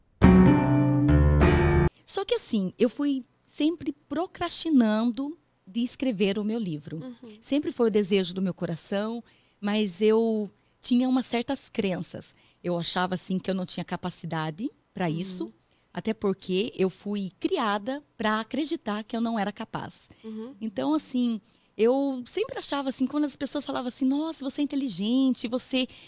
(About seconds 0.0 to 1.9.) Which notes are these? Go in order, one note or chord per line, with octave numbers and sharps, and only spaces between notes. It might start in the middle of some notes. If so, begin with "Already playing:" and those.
D1 B1 F#3 C4
C3 D4
D2
E1 D2 F3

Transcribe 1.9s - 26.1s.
Só que assim, eu fui sempre procrastinando de escrever o meu livro. Uhum. Sempre foi o desejo do meu coração, mas eu tinha umas certas crenças. Eu achava assim que eu não tinha capacidade para isso, até porque eu fui criada para acreditar que eu não era capaz. Uhum. Então, assim, eu sempre achava assim, quando as pessoas falavam assim, nossa, você é inteligente, você,